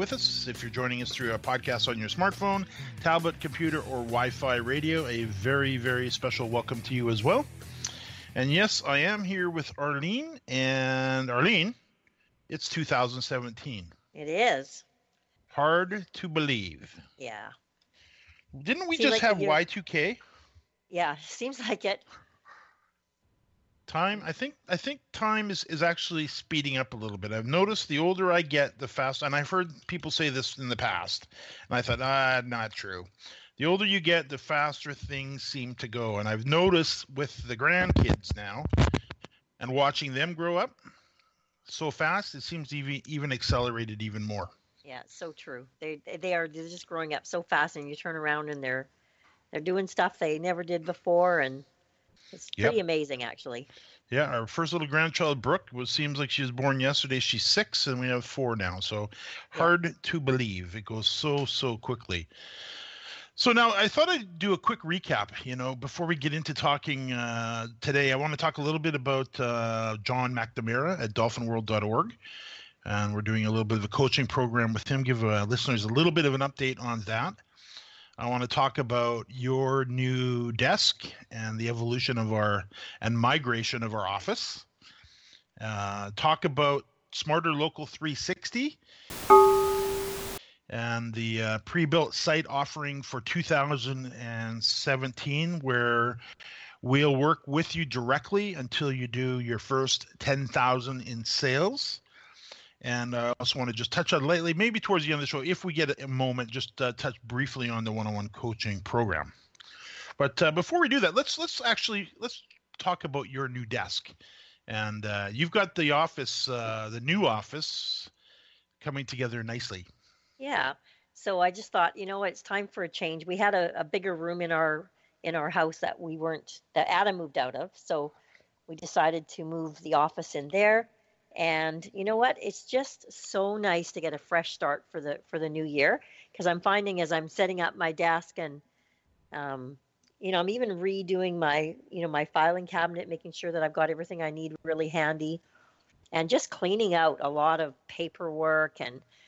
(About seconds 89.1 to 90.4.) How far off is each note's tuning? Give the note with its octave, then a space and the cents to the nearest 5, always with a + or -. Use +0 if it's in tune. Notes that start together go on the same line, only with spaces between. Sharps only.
G4 +0 A5 -45 D#6 +0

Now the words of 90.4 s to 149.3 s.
and the uh, pre-built site offering for 2017, where we'll work with you directly until you do your first 10,000 in sales. And I also want to just touch on lately, maybe towards the end of the show, if we get a moment, just uh, touch briefly on the one-on-one coaching program. But uh, before we do that, let's let's actually let's talk about your new desk. And uh, you've got the office, uh, the new office, coming together nicely. Yeah. So I just thought, you know it's time for a change. We had a, a bigger room in our in our house that we weren't that Adam moved out of. So we decided to move the office in there and you know what? It's just so nice to get a fresh start for the for the new year because i'm finding as i'm setting up my desk and um, you know i'm even redoing my you know my filing cabinet making sure that i've got everything i need really handy and just cleaning out a lot of paperwork and